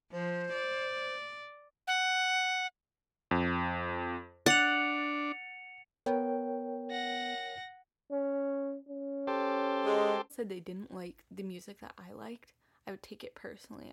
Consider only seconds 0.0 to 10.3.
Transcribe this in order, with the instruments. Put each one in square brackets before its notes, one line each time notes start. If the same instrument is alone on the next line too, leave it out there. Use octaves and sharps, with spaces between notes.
[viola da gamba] F3 [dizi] C5
[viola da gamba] D5
[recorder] F#5
[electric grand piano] F2
[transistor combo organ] D4 [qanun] F#5 [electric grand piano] A6 [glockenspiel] C#7 F7
[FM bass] B3 [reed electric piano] A#4 C#5 G5
[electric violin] F#5 A#6
[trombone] C#4
C#4
[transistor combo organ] G4 A4 C5
[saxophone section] G#3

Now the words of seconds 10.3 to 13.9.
said they didn't like the music that I liked, I would take it personally.